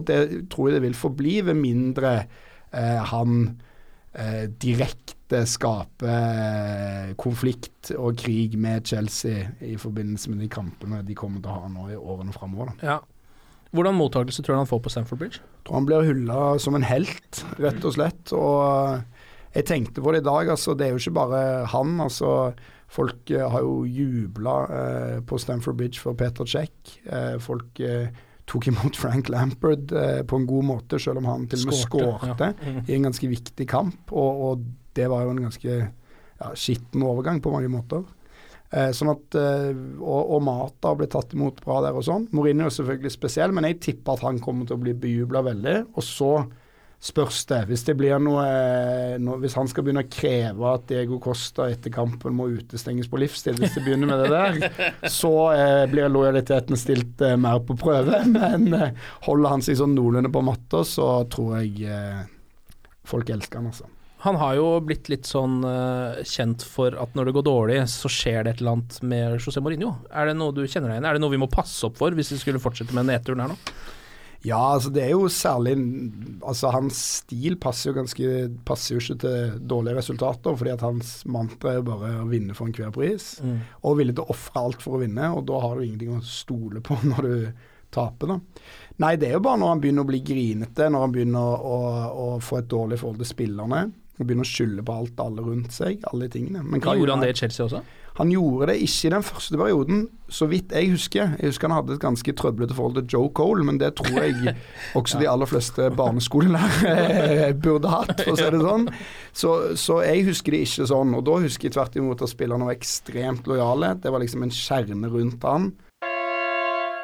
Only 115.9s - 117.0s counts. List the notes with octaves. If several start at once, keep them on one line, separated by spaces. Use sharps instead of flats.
F4 C#5 E5 F5